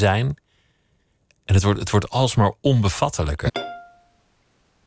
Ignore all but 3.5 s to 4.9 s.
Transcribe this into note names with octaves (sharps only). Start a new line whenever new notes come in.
F5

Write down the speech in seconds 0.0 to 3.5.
zijn. En het wordt, het wordt alsmaar onbevattelijker.